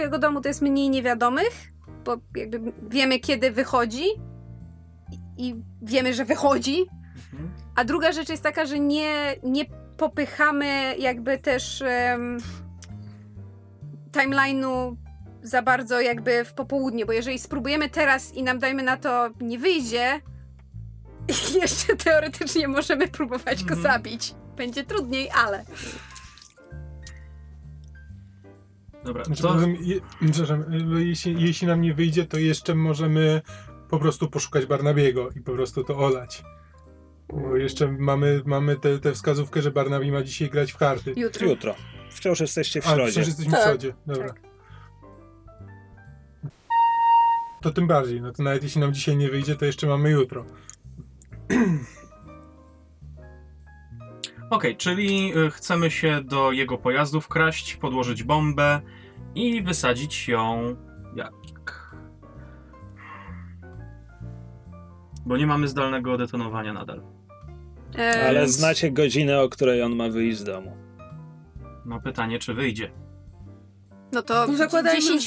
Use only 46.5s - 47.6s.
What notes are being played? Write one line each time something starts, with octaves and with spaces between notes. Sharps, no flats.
A#5